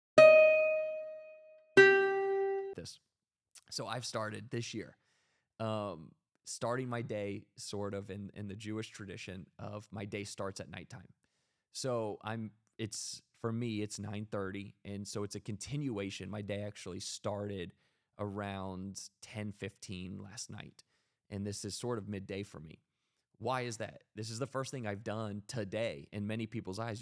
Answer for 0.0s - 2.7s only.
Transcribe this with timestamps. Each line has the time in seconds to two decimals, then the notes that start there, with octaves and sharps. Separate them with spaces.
0.18 D#5
1.77 G4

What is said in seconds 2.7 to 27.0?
this. So I've started this year, um, starting my day sort of in in the Jewish tradition of my day starts at nighttime. So I'm it's for me it's 9:30 and so it's a continuation. My day actually started around 10:15 last night and this is sort of midday for me. Why is that? This is the first thing I've done today in many people's eyes.